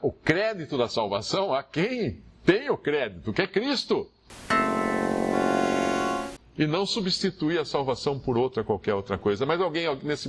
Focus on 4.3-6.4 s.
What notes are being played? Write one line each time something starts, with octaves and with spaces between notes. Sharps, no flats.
F#1 A3 C4
C#4 F4 F#4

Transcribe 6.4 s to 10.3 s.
e não substituir a salvação por outra qualquer outra coisa. Mas alguém nesse